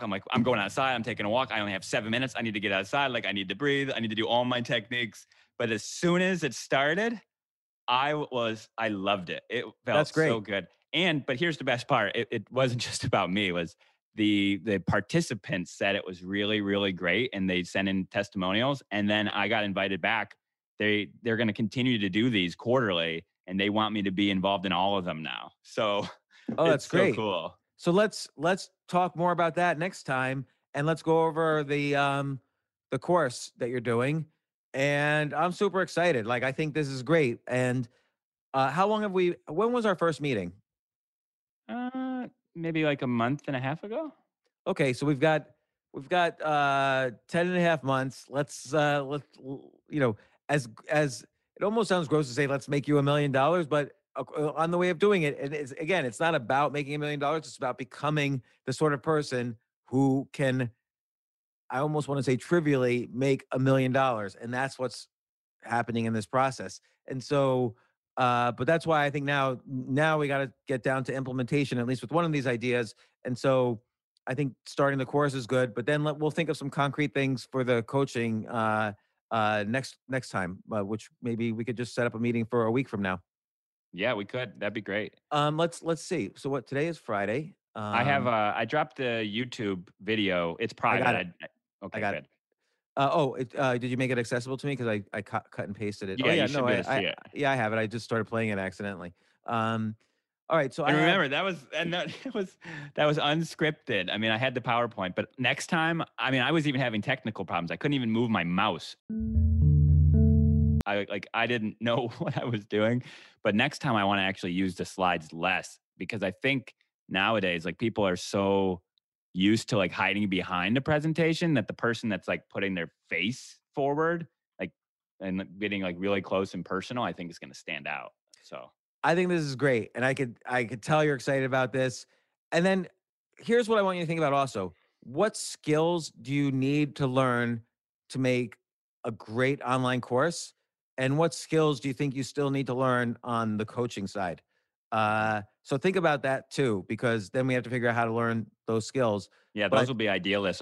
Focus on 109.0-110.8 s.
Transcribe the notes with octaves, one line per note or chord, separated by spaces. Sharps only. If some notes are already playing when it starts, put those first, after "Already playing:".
A3
E2
D3
E2
A3
E2